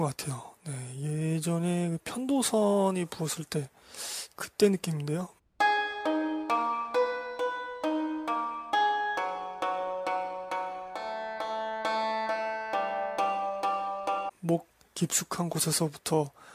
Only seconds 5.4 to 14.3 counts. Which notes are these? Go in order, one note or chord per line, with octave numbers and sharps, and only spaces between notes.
G#4
D#4
A#3
B4
B4
D#4
A#3
G#4
F#3
F#3
F#3
F#3
A3
A3
A3
A3
G3
G3
G3
G3